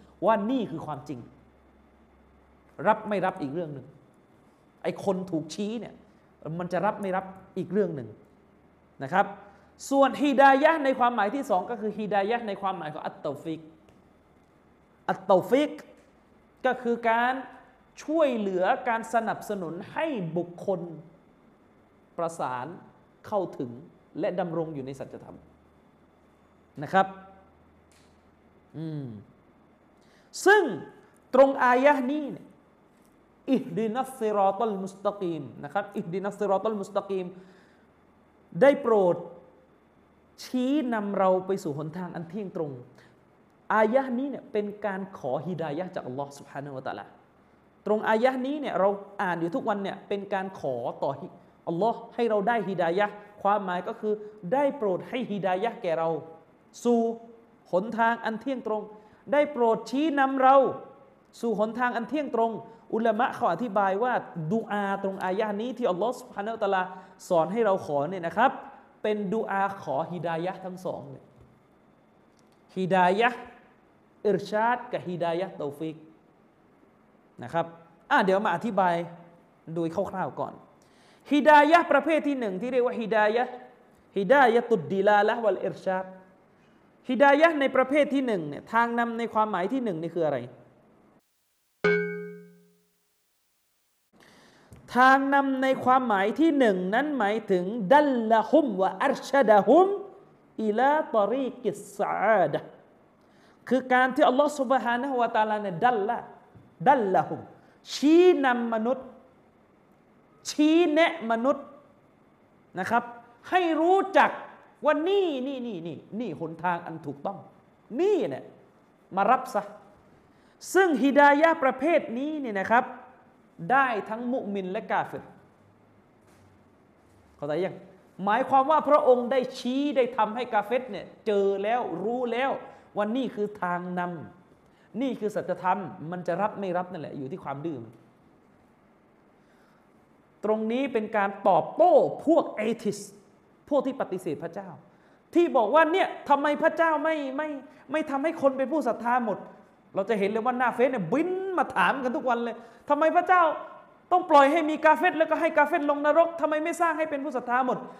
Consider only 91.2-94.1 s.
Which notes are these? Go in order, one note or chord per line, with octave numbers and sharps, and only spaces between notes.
F3 G#4 F#6 G6 C#7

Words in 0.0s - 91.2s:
ว่านี่คือความจริงรับไม่รับอีกเรื่องหนึ่งไอ้คนถูกชี้เนี่ยมันจะรับไม่รับอีกเรื่องหนึ่งนะครับส่วนฮิดายะในความหมายที่สองก็คือฮิดายะในความหมายของอัตตฟิก التوفيق ก็คือการช่วยเหลือการสนับสนุนให้บุคคลประสานเข้าถึงและดำรงอยู่ในสัจธรรมนะครับอืมซึ่งตรงอายะนี้ اهدنا الصراط المستقيم นะครับ اهدنا الصراط المستقيم ได้โปรดชี้นำเราไปสู่หนทางอันเที่ยงตรงอายะนี้เนี่ยเป็นการขอฮิดายะจากอัลลอฮ์สุบฮานาอัลตะลาตรงอายะนี้เนี่ยเราอ่านอยู่ทุกวันเนี่ยเป็นการขอต่ออัลลอฮ์ให้เราได้ฮิดายะความหมายก็คือได้โปรดให้ฮิดายะแก่เราสู่หนทางอันเที่ยงตรงได้โปรดชี้นำเราสู่หนทางอันเที่ยงตรงอุลามะเขาอธิบายว่าดูอาตรงอายะนี้ที่อัลลอฮ์สุบฮานาอัลลอฮ์สอนให้เราขอเนี่ยนะครับเป็นดูอาขอฮิดายะทั้งสองเลยฮิดายะอิรชาดกับฮิดายะตอฟิกนะครับอะเดี๋ยวมาอธิบายโดยคร่าวๆก่อนฮิดายะประเภทที่หนึ่งที่เรียกว่าฮิดายะฮิดายะตุดดีลาละวัลอิรชาดฮิดายะในประเภทที่หนึ่งเนี่ยทางนำในความหมายที่หนึ่งนี่คืออะไร